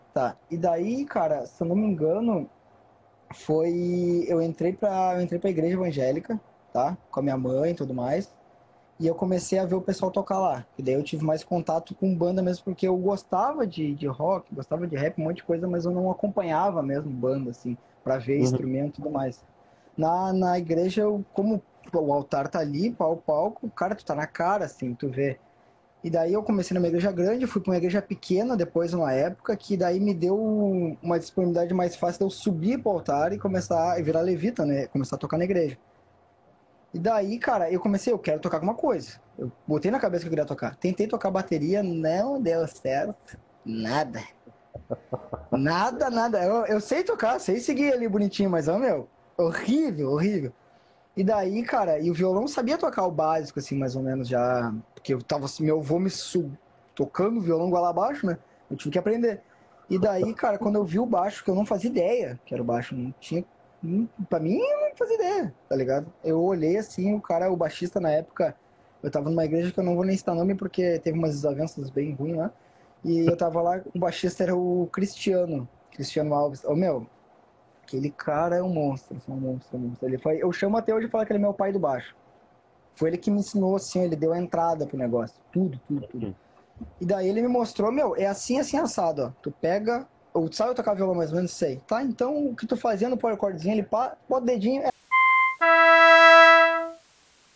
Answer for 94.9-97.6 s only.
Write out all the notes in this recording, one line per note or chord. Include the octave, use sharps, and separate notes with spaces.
C6
E4 E5